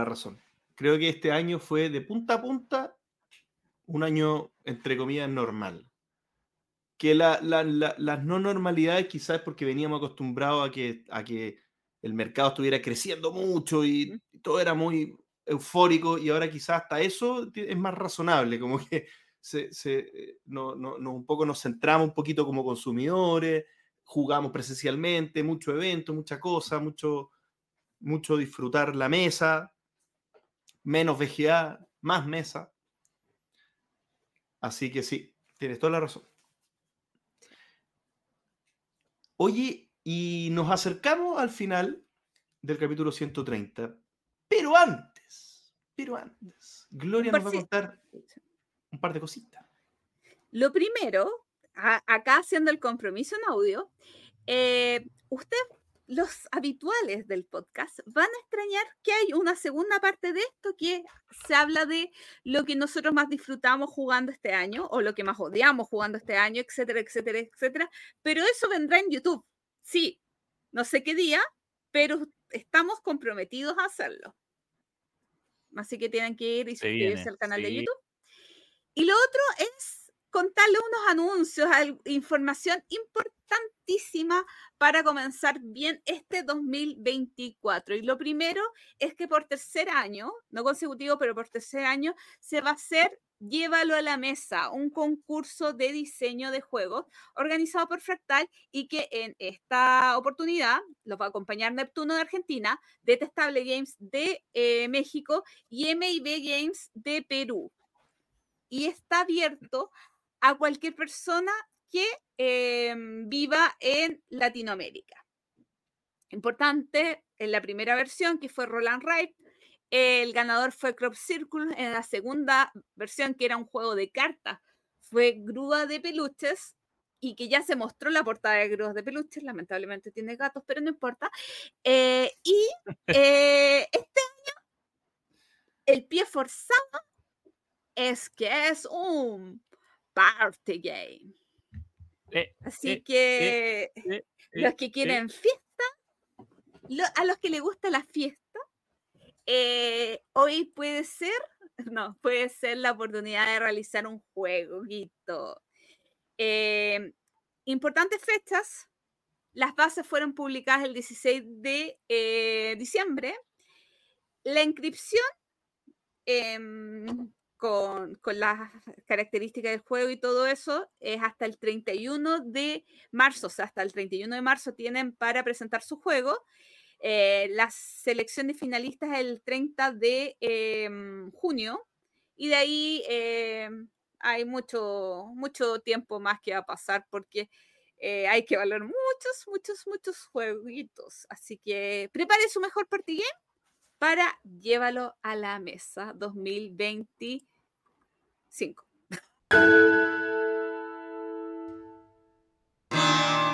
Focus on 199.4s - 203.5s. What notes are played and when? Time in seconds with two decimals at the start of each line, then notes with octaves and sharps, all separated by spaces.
199.51 E4 A4 F#6 G#6
202.91 A#2 D#3 D4